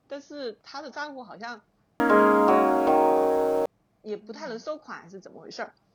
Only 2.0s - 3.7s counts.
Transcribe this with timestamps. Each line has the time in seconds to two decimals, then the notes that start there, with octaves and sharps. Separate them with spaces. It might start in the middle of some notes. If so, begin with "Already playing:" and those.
Already playing: A#3 C#4 D#4
2.09 G#3
2.48 F#3
2.87 D#3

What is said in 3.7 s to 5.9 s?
也不太能收款，还是怎么回事儿？